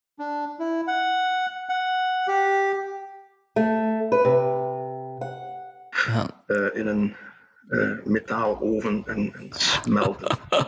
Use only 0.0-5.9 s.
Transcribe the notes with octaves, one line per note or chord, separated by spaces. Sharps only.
D4
E4
F#5
F#5
G4
A3
B4
C3
F#5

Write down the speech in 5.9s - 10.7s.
Ja. Uh, in een uh, metaaloven en, en smelten.